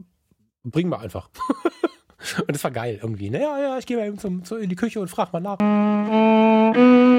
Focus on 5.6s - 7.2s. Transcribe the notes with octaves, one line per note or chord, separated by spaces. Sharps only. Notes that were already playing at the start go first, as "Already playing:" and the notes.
Already playing: G#3
A3
B3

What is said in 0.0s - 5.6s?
Bring mal einfach. und das war geil irgendwie. Ne? Ja, ja, ich gehe mal eben zum, zum, in die Küche und frag mal nach